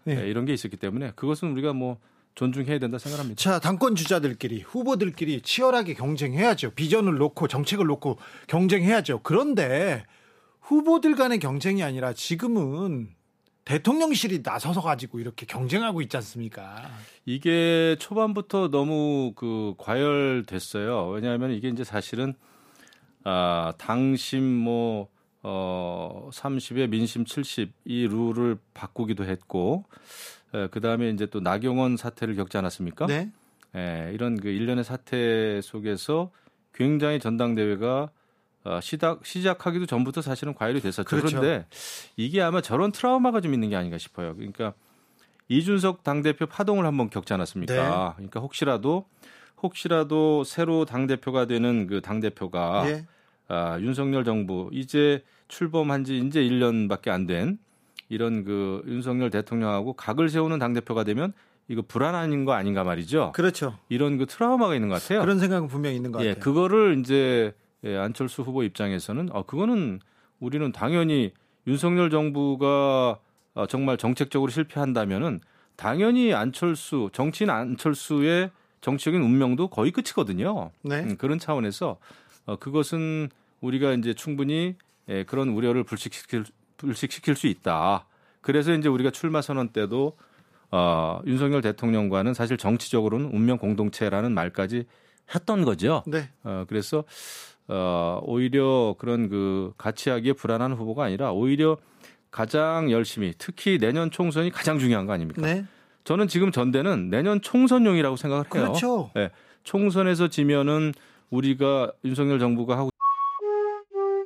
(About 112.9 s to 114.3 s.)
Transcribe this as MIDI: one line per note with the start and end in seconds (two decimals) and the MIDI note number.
113.00 113.36 85
113.40 113.77 68
113.92 114.19 67